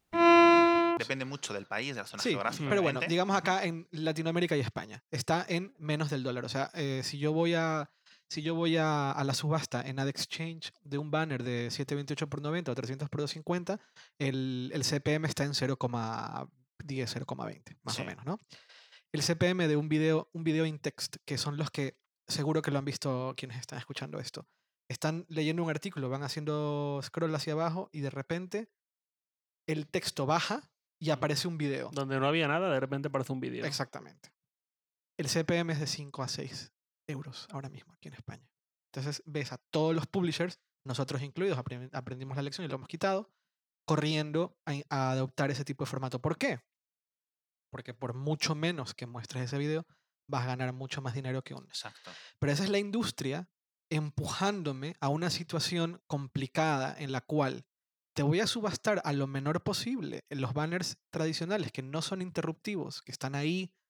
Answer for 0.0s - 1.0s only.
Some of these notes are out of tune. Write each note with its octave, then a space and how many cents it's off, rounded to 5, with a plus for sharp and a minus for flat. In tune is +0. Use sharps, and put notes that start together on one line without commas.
F4 -45